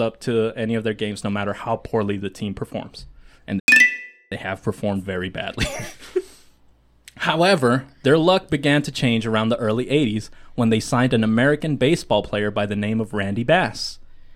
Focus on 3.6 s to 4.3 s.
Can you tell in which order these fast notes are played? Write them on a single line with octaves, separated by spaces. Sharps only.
D#7 A6 E7 B6